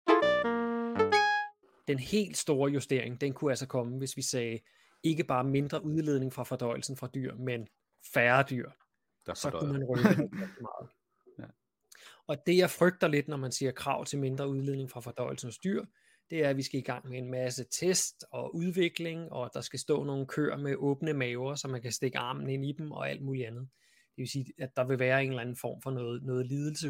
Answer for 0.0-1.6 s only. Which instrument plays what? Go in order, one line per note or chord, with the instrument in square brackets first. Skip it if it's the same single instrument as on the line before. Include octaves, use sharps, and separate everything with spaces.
[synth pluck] E4 G#4 A4 [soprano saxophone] F4
[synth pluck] B1 [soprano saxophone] D5
[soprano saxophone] A#3
[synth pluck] G2 A4
[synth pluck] G#4 C#7 D#7 [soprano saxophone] G#5